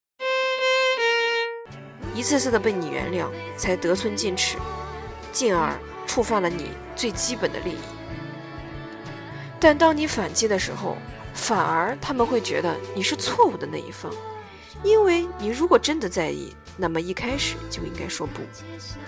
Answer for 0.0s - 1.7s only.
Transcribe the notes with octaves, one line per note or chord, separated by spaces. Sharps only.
C5
C5
A#4